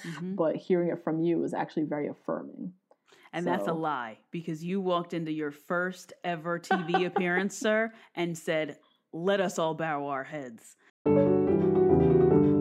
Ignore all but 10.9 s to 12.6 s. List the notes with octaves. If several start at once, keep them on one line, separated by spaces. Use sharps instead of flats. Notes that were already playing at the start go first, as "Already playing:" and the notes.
G2 D3 A4
C#5
F#4
G2 E3 G4
F#4
F#4
E2 C#3 E3 G4
G4
F#4
F#4
G2 D3 A4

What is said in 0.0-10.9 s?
Mm-hmm. But hearing it from you was actually very affirming. And so. that's a lie because you walked into your first ever TV appearance, sir, and said, let us all bow our heads.